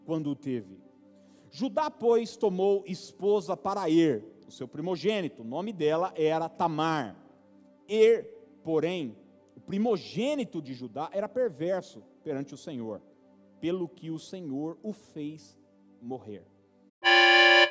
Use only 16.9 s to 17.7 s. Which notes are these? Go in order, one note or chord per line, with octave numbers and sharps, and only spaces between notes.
F4 C#5 D5 G5 B5